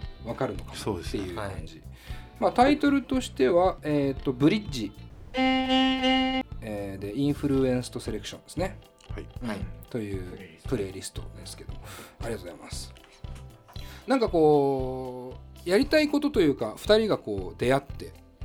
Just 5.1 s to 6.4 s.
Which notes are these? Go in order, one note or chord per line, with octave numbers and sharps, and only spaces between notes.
C4
C4
C4